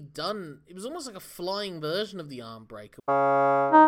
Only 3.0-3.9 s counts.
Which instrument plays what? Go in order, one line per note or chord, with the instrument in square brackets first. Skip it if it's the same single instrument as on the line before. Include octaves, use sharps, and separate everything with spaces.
[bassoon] C#3
[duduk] D#4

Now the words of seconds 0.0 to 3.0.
done. It was almost like a flying version of the arm breaker,